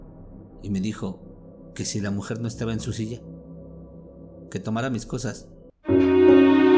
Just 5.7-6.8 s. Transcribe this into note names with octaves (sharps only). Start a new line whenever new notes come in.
F#2 D#4 F#4
C#4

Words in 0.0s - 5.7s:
y me dijo que si la mujer no estaba en su silla, que tomara mis cosas